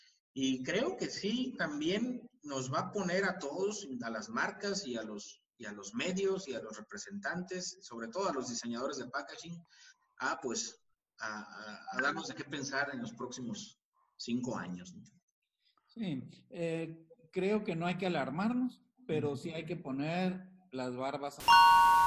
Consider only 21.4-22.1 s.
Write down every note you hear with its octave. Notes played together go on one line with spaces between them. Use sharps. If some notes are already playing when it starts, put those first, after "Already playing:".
A#5 C#6 F#6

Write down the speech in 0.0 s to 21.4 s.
Y creo que sí, también nos va a poner a todos, a las marcas y a los, y a los medios y a los representantes, sobre todo a los diseñadores de packaging, a pues a, a, darnos de qué pensar en los próximos cinco años. Sí, eh, creo que no hay que alarmarnos, pero sí hay que poner las barbas